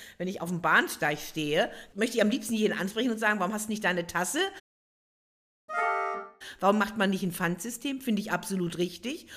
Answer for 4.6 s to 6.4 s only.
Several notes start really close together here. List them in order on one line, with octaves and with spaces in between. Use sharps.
D#5 F5 A4 G4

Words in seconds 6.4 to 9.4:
Warum macht man nicht ein Pfandsystem? Finde ich absolut richtig.